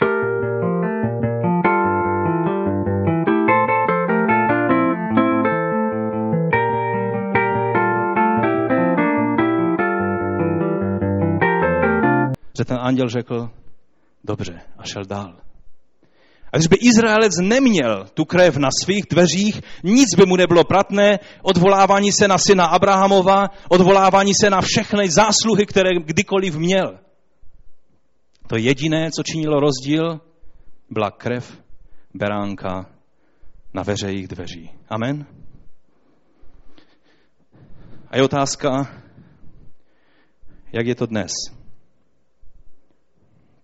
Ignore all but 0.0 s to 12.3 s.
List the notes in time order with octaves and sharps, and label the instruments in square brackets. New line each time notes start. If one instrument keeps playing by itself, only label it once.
[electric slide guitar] A3 G4 A#4
A#2
A#2
F3
A3
A#2
A#2
F3
G3 F4 A4
G2
G2
E3
G3
G2
G2
E3
A3 E4 G4
A#2 A4 C5
A#2 A4 C5
F3 A4 C5
A3 G4 A#4
A#2 F4 A4
A#2 D4 F4
F3 C4 E4
A3
A2
C4 E4
A2
A4 C5
E3
A3
A2
A2
E3
A#2 G4 A#4
A#2
G3
G3
A#2 G4 A#4
A#2
G3 F4 A4
G3
A3 F4 A4
A#2
E4 G4
A#2
C4 E4
F3
A3 A#3 D4
A#2
A#2 E4 G4
F3
G3 F4 A4
G2
G2
E3
G3
G2
G2
E3
F3 G4 A#4
E2 A4 C5
A3 G4 A#4
C3 D4 F4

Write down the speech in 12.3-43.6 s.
že ten anděl řekl, dobře, a šel dál. A když by Izraelec neměl tu krev na svých dveřích, nic by mu nebylo pratné, odvolávání se na syna Abrahamova, odvolávání se na všechny zásluhy, které kdykoliv měl. To jediné, co činilo rozdíl, byla krev beránka na veřejích dveří. Amen? A je otázka, jak je to dnes?